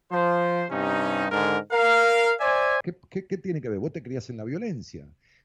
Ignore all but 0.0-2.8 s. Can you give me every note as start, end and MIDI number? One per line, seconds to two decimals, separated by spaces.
0.12 0.64 53
0.12 0.64 72
0.71 1.26 43
0.71 1.26 48
0.71 1.26 61
0.71 1.26 63
1.32 1.57 44
1.32 1.57 50
1.32 1.57 51
1.32 1.57 56
1.32 1.57 70
1.72 2.33 70
1.72 2.33 77
2.40 2.78 72
2.40 2.78 74
2.40 2.78 76
2.40 2.78 80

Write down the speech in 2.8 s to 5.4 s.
¿Qué, tiene que ver? Vos te criás en la violencia.